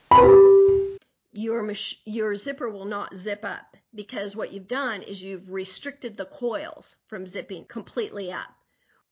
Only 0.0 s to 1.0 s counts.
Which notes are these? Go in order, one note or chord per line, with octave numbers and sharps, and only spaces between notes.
B5
B4
G4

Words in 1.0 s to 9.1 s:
your your zipper will not zip up because what you've done is you've restricted the coils from zipping completely up.